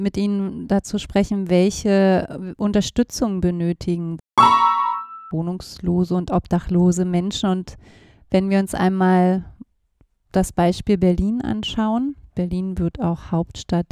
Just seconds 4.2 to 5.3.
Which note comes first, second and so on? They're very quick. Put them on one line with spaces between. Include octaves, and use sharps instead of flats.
C#6 E6 A#5 B5